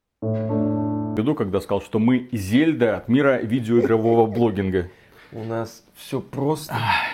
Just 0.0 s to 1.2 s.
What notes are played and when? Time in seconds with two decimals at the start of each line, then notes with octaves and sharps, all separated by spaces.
0.22 A2
0.49 A3 D4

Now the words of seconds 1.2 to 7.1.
виду, когда сказал, что мы Зельда от мира видеоигрового блогинга? У нас все просто,